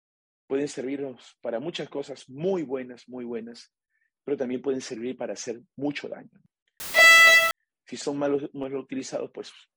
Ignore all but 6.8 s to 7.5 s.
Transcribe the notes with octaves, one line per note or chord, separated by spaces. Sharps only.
E5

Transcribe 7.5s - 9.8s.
Si son malos, mal utilizados, pues